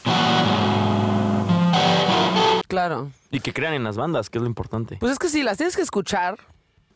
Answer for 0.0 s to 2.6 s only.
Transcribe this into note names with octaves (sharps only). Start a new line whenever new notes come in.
A#2 E3 F#3 G3 F#4
G#2 F#3
F3
G4 B4 C#5 D5 F#5 G5
F#3 E4 F4 A#4
F#4 G4 A4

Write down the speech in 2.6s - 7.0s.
Claro. Y que crean en las bandas, que es lo importante. Pues es que sí, las tienes que escuchar.